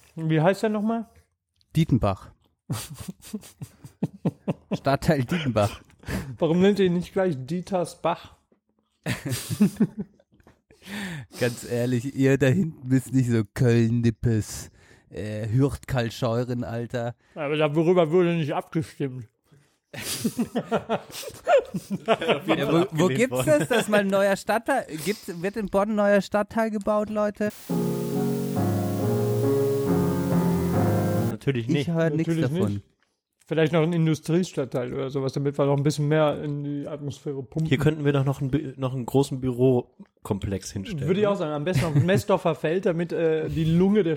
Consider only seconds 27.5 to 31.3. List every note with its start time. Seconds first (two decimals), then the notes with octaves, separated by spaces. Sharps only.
27.69 C#3 F3 A#3 C#4 G#4
28.12 C#3 F#3 A#3
28.56 G#2 F#3 C#4 F4
28.99 A#2 G#3 C4
29.42 C#3 G#3 C#4
29.86 F#2 C#3 F3 C4 F#4
30.30 F2 C3 F3
30.73 G#2 D#3 F#3 C4 F4
31.16 A#2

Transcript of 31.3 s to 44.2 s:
Natürlich Ich nicht. höre nichts davon. nicht. Vielleicht noch ein Industriestadtteil oder sowas, damit wir noch ein bisschen mehr in die Atmosphäre pumpen. Hier könnten wir doch noch einen, noch einen großen Bürokomplex hinstellen. Würde ich auch sagen, am besten noch ein Messdorfer Feld, damit äh, die Lunge der